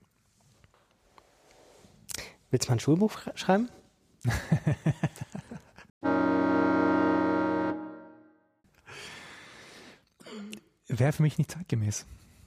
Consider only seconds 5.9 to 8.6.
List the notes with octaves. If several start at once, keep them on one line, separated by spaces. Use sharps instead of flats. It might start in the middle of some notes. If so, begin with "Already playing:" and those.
F#2 A#2 C#4 D#4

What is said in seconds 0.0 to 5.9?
Willst du mal ein Schulbuch schreiben?